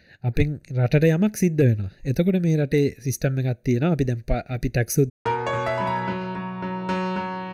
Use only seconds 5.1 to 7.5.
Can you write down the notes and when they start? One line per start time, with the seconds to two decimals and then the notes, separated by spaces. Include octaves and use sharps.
5.25 B2 A#4
5.47 C#5
5.53 B2
5.66 E5
5.78 F#3 B5
5.87 A#5
6.08 F#3
6.35 F#3
6.62 F#3
6.89 F#3
7.16 F#3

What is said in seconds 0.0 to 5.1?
අපෙන් රට යමක් සිද්ධ වෙන එතකොට මේ රටේ සිිස්ටම් එකත් තියෙන අපි දැම් අපි ටැක්සුත්